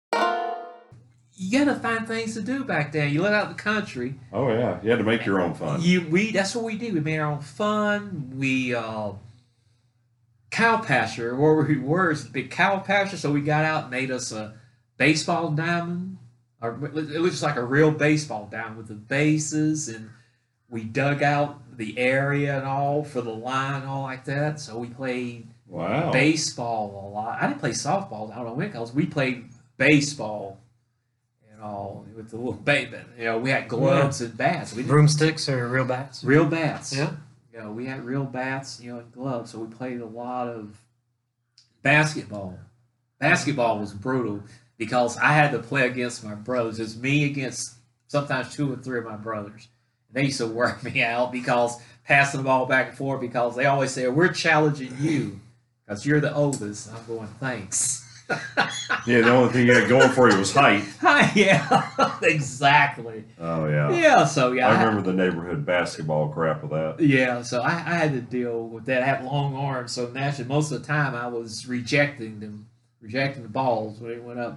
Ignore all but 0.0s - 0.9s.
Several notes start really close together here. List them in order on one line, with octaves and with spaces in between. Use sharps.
A#4 A3 B3 F4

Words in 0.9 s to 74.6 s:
you got to find things to do back then. You live out in the country. Oh yeah, you had to make your own fun. You we that's what we did. We made our own fun. We uh, cow pasture where we were is a big cow pasture, so we got out and made us a baseball diamond. Or it was just like a real baseball diamond with the bases, and we dug out the area and all for the line and all like that. So we played Wow. baseball a lot. I didn't play softball. I don't know when because we played baseball and all with the little baby. You know, we had gloves and bats. We didn't Broomsticks or real bats? Real bats. Yeah. You know, we had real bats, you know, and gloves. So we played a lot of basketball. Basketball was brutal because I had to play against my brothers. It's me against sometimes two or three of my brothers. They used to work me out because passing the ball back and forth because they always say, We're challenging you because you're the oldest. I'm going, Thanks. Yeah, the only thing you had going for you was height. yeah, exactly. Oh yeah. Yeah, so yeah. I remember the neighborhood basketball crap of that. Yeah, so I, I had to deal with that. I had long arms, so naturally, most of the time I was rejecting them, rejecting the balls when it went up.